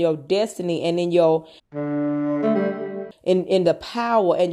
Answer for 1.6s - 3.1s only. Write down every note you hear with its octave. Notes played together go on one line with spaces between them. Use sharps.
D3
A3
G3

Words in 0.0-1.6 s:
your destiny and in your